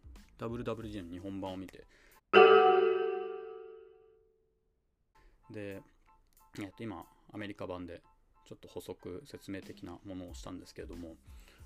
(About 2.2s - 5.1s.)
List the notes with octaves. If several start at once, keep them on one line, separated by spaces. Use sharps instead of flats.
F#4 G4 A4 F#5 D6